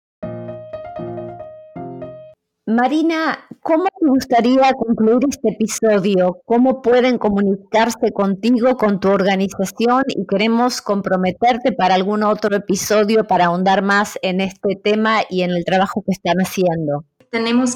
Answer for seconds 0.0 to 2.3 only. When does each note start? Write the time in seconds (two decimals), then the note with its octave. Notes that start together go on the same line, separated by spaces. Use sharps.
0.23 A#2 F3 D#5
0.48 D#5
0.73 D#5
0.84 F5
0.96 A#2 F3 D#5
1.07 F5
1.17 D#5
1.28 F5
1.40 D#5
1.76 C3 F3 F5
2.02 D#5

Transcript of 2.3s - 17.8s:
Marina, ¿cómo te gustaría concluir este episodio? ¿Cómo pueden comunicarse contigo, con tu organización? Y queremos comprometerte para algún otro episodio para ahondar más en este tema y en el trabajo que están haciendo tenemos